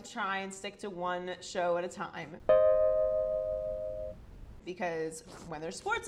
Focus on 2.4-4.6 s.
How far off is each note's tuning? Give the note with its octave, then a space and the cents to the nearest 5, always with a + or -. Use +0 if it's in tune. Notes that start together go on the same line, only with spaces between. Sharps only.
C5 +0 D#5 +0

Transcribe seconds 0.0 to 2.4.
try and stick to one show at a time